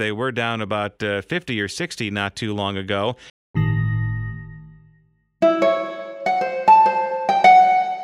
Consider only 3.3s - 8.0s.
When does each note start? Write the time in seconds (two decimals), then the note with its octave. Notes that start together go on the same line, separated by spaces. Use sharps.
3.54 G1 A2 D#3 A#6
5.42 E4
5.62 C#5
6.26 F#5
6.41 C5
6.68 A5
6.86 C5
7.29 G5
7.44 F#5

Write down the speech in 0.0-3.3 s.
They were down about uh, 50 or 60 not too long ago.